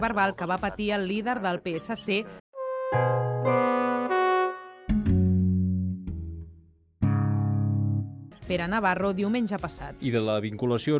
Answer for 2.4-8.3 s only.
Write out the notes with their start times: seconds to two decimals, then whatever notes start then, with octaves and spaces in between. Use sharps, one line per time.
2.56 C5
2.92 B2 G#4
3.45 B3 C5 D5
4.09 F#4
4.89 G#3
5.06 F#2 F#3
6.07 E2
7.02 G#2 C#3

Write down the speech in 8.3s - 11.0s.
Pere Navarro, diumenge passat. I de la vinculació